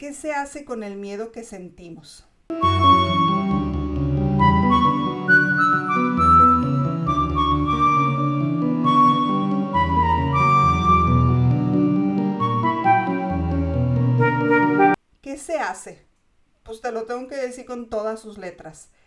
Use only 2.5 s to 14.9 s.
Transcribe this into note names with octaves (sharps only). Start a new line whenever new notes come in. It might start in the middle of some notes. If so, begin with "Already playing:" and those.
Already playing: E4
F#2 C#6
C#4
E3
G3
D2
D2
C#3
G3
E2 B5
B3
C#6
D3
F#3
D3 F#6
D3
E6
F#3
D6
B3
E2 E6
B3
C#3
E3
D2 D6
D2
C#6
D3
D6
A#3
C#3
D4
E3
B3
D3 C#6
D3
G3
C#4
E2 B5
A#3 B5
A#5
C#3
D6
F#3
E2
E2
B2
F#3
D3
D4
G3
A#3
A#2 C#6
E4 B5
F#3 G5
C#4
E2
C#4
B2
A#3
D3 A#4
D4
A#4
F#3
G4